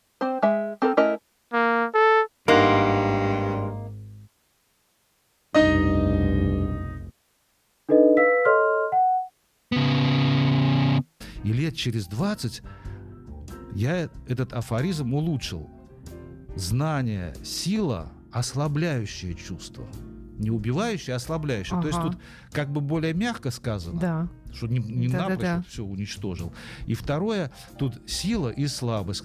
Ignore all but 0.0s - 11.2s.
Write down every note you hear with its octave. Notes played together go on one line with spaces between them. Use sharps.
C4 C5
G#3 E5
C4 A4 A#4
A3 C#4 E4 A#4 D#5
A#3
A4
G#1 G2 A#3 D#4 A#4 C5 F#5
F1 B1 G2 D#4 D#5
D4 D#4 A4 B4 D#5
B4 F5 E6 B6
A4 C#5 D#5 C6 F6
F#5
C#3 B3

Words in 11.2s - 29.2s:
И лет через 20 я этот афоризм улучшил. Знание, сила, ослабляющее чувство. Не убивающее, а ослабляющее. Ага. То есть тут как бы более мягко сказано. Да. Что не, не да, напрочь да, да. все уничтожил. И второе, тут сила и слабость.